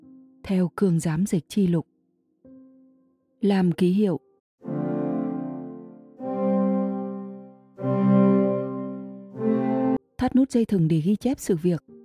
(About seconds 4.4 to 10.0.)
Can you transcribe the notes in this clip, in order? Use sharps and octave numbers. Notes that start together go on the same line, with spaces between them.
D3 F3 A3 C4
C3 G3 C4
C3 G3 C4
C3 A3 C4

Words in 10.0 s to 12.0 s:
thắt nút dây thừng để ghi chép sự việc,